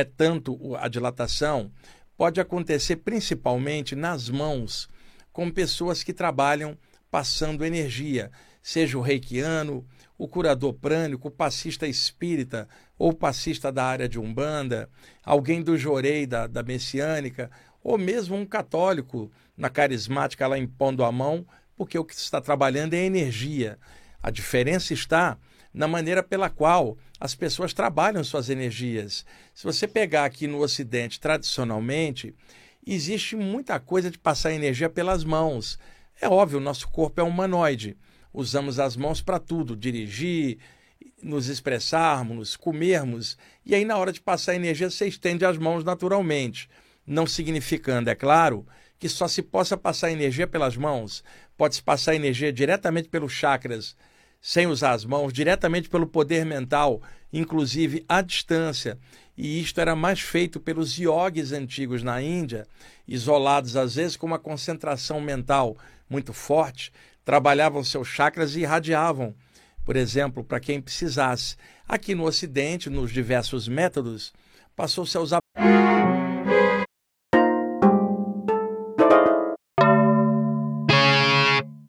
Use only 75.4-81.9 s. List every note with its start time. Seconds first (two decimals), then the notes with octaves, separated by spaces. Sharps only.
75.59 G#3 F4 F#4 G#4 A#4
76.02 C3 F#3
76.46 G3 G#4 B4 C5
77.33 A#3 D#4 F4 C5 A#5
77.82 G3 G#3 G4 C5
78.48 A4
78.98 D#4 E4 A4 C5 D5
79.10 E4 G#4 C5 C#5 D#5 F5
79.26 E4
79.78 D3 A3
80.90 G#4 C#5